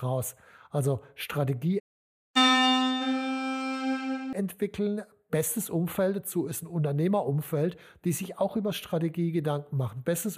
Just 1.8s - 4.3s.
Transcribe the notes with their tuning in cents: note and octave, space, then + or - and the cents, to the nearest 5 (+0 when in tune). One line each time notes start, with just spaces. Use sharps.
C4 -30
C4 +15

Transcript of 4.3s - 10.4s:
entwickeln, Bestes Umfeld dazu ist ein Unternehmerumfeld, die sich auch über Strategie Gedanken machen. Bestes